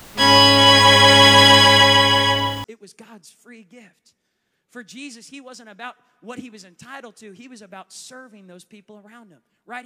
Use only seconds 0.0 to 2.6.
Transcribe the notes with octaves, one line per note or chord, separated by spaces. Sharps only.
G#2 C#4 B5 G#6